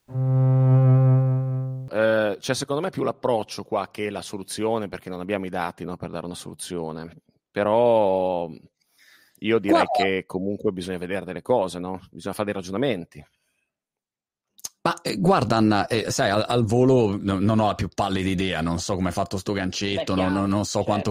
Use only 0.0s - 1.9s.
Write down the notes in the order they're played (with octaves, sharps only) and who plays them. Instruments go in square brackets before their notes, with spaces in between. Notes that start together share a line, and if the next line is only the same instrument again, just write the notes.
[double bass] C3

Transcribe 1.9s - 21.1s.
Eh, cioè secondo me è più l'approccio qua che la soluzione, perché non abbiamo i dati no, per dare una soluzione. Però io direi Guarda. che comunque bisogna vedere delle cose, no? Bisogna fare dei ragionamenti. Ma eh, guarda Anna, eh, sai, al, al volo no, non ho la più pallida idea, non so come è fatto sto gancetto, Beh, non, non, so certo.